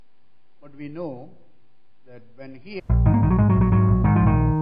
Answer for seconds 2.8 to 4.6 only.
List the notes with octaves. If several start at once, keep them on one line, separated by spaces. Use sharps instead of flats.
A#1
G#2 D#3
A#3
A#1 D#3
F#3
G#2 G#3
F#3
A#1
F#3
G#2 F#3
A#1
G#2 D#3
A#1 F3
D#3